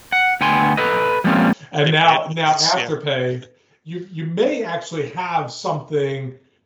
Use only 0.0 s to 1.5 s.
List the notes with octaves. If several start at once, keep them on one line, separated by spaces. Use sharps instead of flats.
F#5
D2 B3 G5 G#5 C6
A4 B4 D#5
F3 G3 G#3 A#3 C4 C#4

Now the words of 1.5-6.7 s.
and now now Afterpay. You you may actually have something,